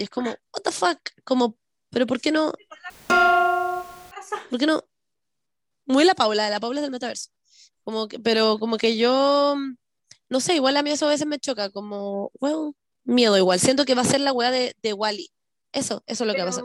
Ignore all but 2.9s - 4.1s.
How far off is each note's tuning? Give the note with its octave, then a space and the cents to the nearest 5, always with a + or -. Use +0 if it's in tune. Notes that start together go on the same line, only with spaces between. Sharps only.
F#4 -40 F5 +0